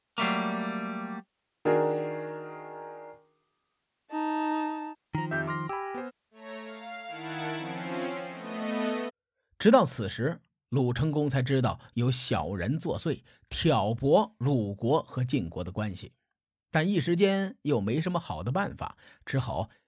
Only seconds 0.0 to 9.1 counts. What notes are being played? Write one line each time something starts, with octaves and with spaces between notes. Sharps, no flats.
F#3 G3 A3 A#3
D#3 D4 F#4 G#4 A#4
D#4 A5
D#3 F3 A#5
F2 G4 E5 G6
C6 D6 F6 A#6
G4 G#5 B5 E6
B3 C5
A3 C#5 A#5
F5
D#3 E4 F#5 A5 G#6 D7
F3 C4 C#4 C7
A3 B3 D#5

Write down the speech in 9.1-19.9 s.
直到此时，鲁成公才知道有小人作祟，挑拨鲁国和晋国的关系。但一时间又没什么好的办法，只好